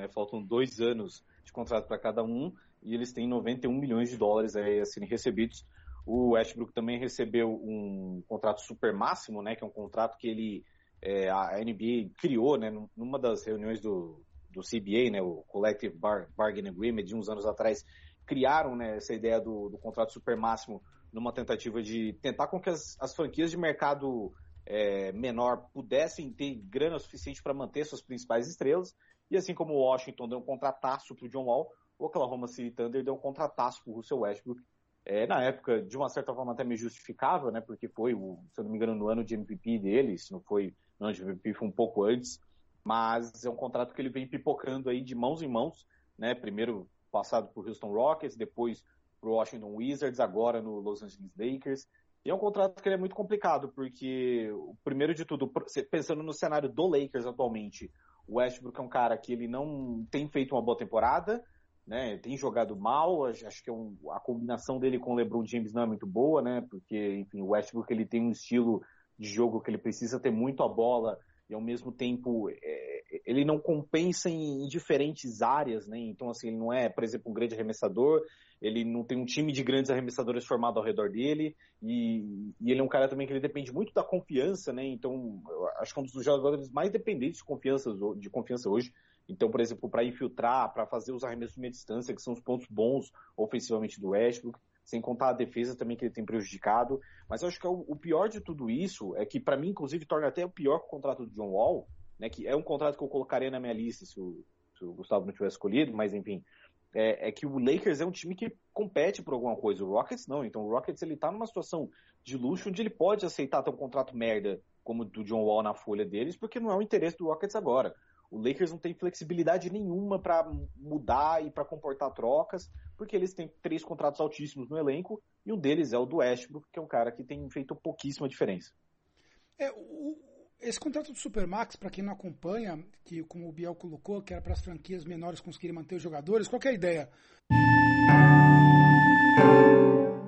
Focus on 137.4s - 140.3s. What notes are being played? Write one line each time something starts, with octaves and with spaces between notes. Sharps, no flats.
E2 A#2 C4 D4 A5
F#2 D3
C3 G3 C#4 A4